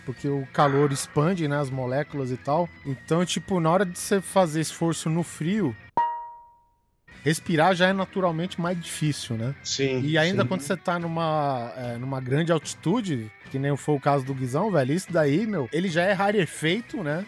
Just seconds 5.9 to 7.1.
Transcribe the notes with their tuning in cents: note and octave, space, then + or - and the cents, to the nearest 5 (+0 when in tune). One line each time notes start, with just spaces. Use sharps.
A#5 +25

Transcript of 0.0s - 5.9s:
Porque o calor expande, né, as moléculas e tal. Então, tipo, na hora de você fazer esforço no frio,